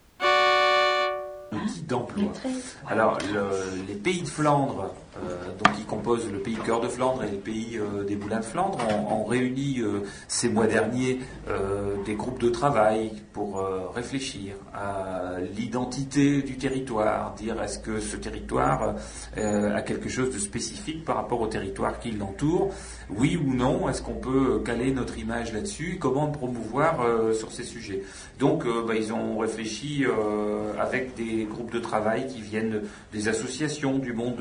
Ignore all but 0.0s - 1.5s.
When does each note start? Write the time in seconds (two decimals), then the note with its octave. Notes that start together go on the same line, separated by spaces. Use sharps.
0.21 F#4 D5